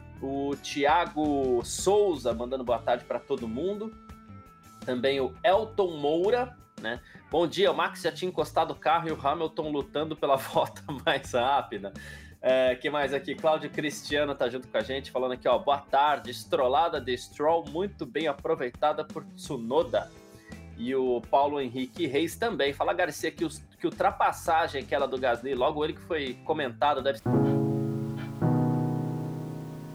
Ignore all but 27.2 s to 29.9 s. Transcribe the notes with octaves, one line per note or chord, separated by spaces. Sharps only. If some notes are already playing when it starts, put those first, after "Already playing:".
B2
A2 C#3
B2 D#3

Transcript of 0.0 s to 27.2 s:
O Thiago Souza mandando boa tarde para todo mundo. Também o Elton Moura, né? Bom dia, o Max já tinha encostado o carro e o Hamilton lutando pela volta mais rápida. É, que mais aqui? Cláudio Cristiano tá junto com a gente, falando aqui, ó. Boa tarde, estrolada de Stroll, muito bem aproveitada por Tsunoda. E o Paulo Henrique Reis também. Fala, Garcia, que, os, que ultrapassagem aquela do Gasly, logo ele que foi comentado, deve